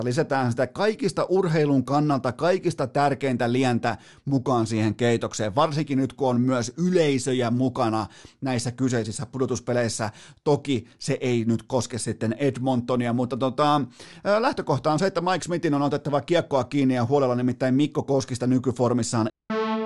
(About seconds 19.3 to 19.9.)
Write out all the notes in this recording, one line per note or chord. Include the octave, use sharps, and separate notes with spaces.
A3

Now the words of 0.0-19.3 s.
lisätään sitä kaikista urheilun kannalta kaikista tärkeintä lientä mukaan siihen keitokseen, varsinkin nyt kun on myös yleisöjä mukana näissä kyseisissä pudotuspeleissä. Toki se ei nyt koske sitten Edmontonia, mutta tota, lähtökohta on se, että Mike Smithin on otettava kiekkoa kiinni ja huolella nimittäin Mikko Koskista nykyformissaan